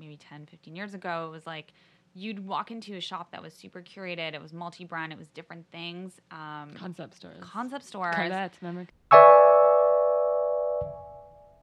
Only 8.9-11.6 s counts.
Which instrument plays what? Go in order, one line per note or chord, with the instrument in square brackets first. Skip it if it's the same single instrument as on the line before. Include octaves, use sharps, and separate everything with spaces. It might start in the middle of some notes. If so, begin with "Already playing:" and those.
[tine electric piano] B4 D5 E5 G#5 C#6 E6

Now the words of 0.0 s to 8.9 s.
maybe 10 15 years ago it was like you'd walk into a shop that was super curated it was multi-brand it was different things um, Concept stores. concept stores Colette, remember